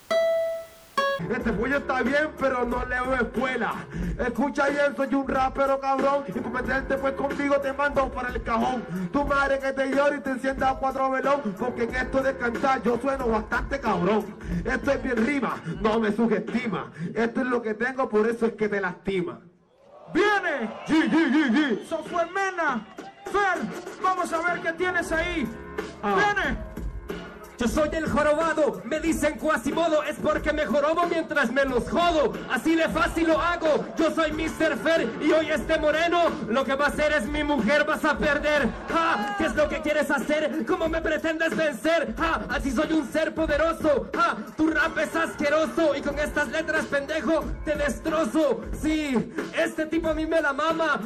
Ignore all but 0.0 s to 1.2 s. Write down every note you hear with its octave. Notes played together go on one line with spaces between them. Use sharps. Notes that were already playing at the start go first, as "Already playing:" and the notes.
E5
C#5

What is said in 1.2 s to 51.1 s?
Este pollo está bien, pero no leo escuela. Escucha bien, soy un rapero cabrón. Y por meterte pues conmigo te mando para el cajón. Tu madre que te llore y te encienda cuatro velón. Porque en esto de cantar yo sueno bastante cabrón. Esto es bien rima, no me sugestima. Esto es lo que tengo, por eso es que te lastima. Viene. G, G, G, G. Fue Mena. Fer, vamos a ver qué tienes ahí. Ah. Viene. Yo soy el jorobado, me dicen cuasimodo, es porque me jorobo mientras me los jodo. Así de fácil lo hago, yo soy Mr. Fer y hoy este moreno lo que va a hacer es mi mujer, vas a perder. Ja, ¿qué es lo que quieres hacer? ¿Cómo me pretendes vencer? Ja, así soy un ser poderoso. Ja, tu rap es asqueroso y con estas letras pendejo te destrozo. Sí, este tipo a mí me la mama.